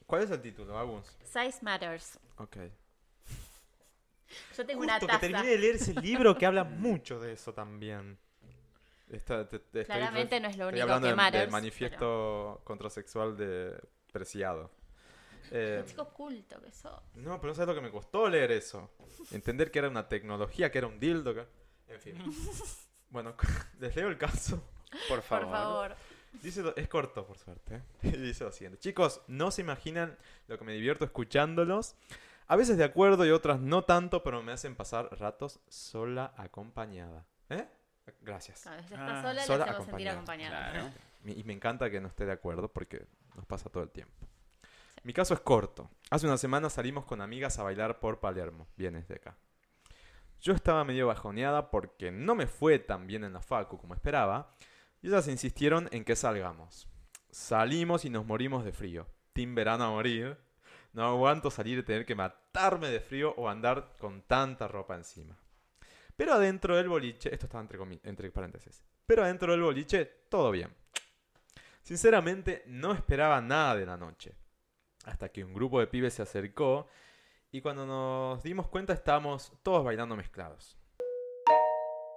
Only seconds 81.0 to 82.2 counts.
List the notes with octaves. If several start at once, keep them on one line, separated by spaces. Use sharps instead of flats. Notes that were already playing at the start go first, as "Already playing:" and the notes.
Already playing: B4
A#4 D#5 F#5 A#5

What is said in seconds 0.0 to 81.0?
¿Cuál es el título, Agus? Size Matters. Ok. Yo tengo una Justo taza. que termine de leer ese libro que habla mucho de eso también. Está- te- Claramente no es lo único que del- matters, del manifiesto contrasexual de Preciado. Eh, Qué chico culto que sos. no, pero no sabes lo que me costó leer eso. Entender que era una tecnología, que era un dildo. que- En fin. Bueno, les leo el caso. Por Por favor. favor. Dice es corto, por suerte. Y dice lo siguiente. Chicos, no se imaginan lo que me divierto escuchándolos. A veces de acuerdo y otras no tanto, pero me hacen pasar ratos sola acompañada. ¿Eh? Gracias. A veces está Ah, sola, sola la hacemos sentir acompañada. Claro. Y me encanta que no esté de acuerdo porque nos pasa todo el tiempo. Mi caso es corto. Hace una semana salimos con amigas a bailar por Palermo. Vienes de acá. Yo estaba medio bajoneada porque no me fue tan bien en la facu como esperaba. Y ellas insistieron en que salgamos. Salimos y nos morimos de frío. Team verano a morir. No aguanto salir y tener que matarme de frío o andar con tanta ropa encima. Pero adentro del boliche, esto estaba entre, entre paréntesis, pero adentro del boliche todo bien. Sinceramente no esperaba nada de la noche. Hasta que un grupo de pibes se acercó y cuando nos dimos cuenta estábamos todos bailando mezclados.